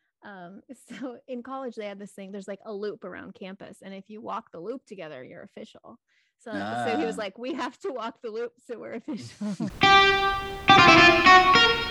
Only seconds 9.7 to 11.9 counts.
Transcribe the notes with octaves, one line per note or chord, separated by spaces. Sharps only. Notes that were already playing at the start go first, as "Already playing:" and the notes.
G4
G4
F4
E4
F4
F#4
A#4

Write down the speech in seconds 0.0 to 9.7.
um so in college they had this thing there's like a loop around campus and if you walk the loop together you're official so so he was Ah. like we have to walk the loop so we're official